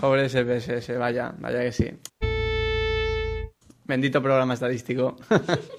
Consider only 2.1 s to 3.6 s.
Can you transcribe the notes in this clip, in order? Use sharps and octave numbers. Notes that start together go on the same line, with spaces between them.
G#1 D#2 A2 A4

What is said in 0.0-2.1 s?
Pobre SPSS, vaya, vaya que sí.